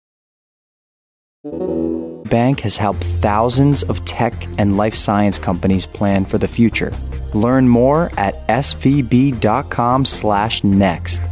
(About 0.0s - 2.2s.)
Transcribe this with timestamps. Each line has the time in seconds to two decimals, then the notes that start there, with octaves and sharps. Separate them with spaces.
1.44 D3
1.52 E2
1.60 F#3
1.68 E2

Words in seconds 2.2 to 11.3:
Bank has helped thousands of tech and life science companies plan for the future. Learn more at svb.com slash next.